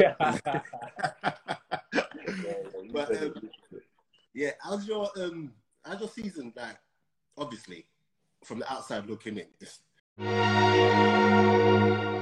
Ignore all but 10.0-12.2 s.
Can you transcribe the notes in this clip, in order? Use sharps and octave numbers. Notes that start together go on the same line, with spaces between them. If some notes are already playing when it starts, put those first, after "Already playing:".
G#2 F#4 A#4 F5 A#5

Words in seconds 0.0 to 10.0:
yeah. But, um, yeah, how's your um, how's your season? Like, obviously, from the outside looking in, it's,